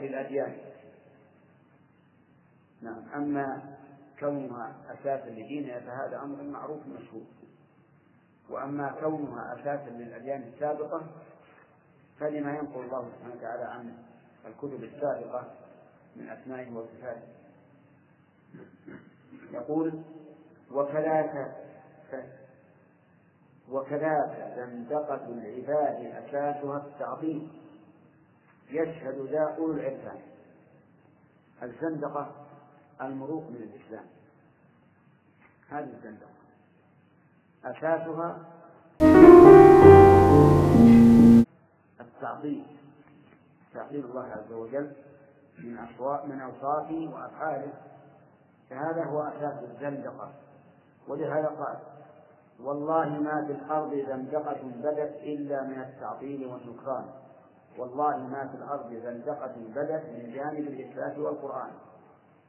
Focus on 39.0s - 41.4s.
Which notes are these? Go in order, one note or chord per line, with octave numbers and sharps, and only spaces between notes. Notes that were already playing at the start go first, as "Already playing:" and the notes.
Already playing: F2 D#4
F#4
F4
D3
G4
F#4
F#1 G4
D3
A#2
A#2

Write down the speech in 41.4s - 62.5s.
التعظيم. تعظيم الله عز وجل من أصوات من أوصافه وأفعاله. فهذا هو أساس الزندقة ولهذا قال والله ما في الأرض زندقة بدت إلا من التعطيل والنكران. والله ما في الأرض زندقة بدت من جانب الإثبات والقرآن.